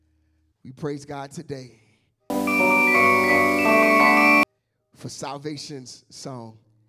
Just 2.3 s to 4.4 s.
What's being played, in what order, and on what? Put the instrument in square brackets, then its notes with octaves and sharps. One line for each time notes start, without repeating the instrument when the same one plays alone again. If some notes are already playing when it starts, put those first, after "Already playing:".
Already playing: [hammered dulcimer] G2 B3
[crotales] D6 D7
[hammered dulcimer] F#3
[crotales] D6 D7
B6
[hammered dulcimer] G2 [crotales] C#6 C#7
[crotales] B6
[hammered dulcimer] G2 [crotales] C#6 C#7
[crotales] E7
[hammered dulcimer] A3 [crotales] D6 D7
[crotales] C#6 C#7
C#7
[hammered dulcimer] D3 [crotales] B6
[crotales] D6 D7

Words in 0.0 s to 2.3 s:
We praise God today